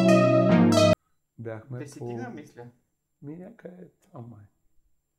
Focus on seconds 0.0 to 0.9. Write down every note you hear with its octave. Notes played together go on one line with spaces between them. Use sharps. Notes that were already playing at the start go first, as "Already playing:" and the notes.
Already playing: B2 F#3 C#4 E4 E5
D#5
G#2 F3 A#3 D#4
E5
D#5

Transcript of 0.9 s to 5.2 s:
бяхме Десетина, по... мисля. Ми някъде там май.